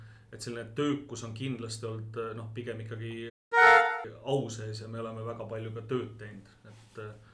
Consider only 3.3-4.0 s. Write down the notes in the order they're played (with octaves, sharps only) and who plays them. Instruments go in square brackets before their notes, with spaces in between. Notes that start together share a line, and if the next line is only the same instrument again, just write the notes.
[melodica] A#4
F#5
A4
F5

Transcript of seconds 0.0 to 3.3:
et selline töökus on kindlasti olnud noh, pigem ikkagi